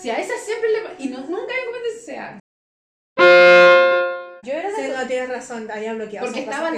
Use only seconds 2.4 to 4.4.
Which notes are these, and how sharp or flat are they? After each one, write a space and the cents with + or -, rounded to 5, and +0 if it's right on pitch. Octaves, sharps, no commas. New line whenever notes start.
F4 +25 C5 +25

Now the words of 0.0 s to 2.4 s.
Si a esa siempre le... Y no, nunca hay competencia sea.